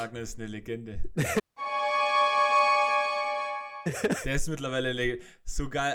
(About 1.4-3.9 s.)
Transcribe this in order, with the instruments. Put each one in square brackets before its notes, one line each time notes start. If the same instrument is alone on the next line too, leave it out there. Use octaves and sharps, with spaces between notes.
[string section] D5 G#5 C#6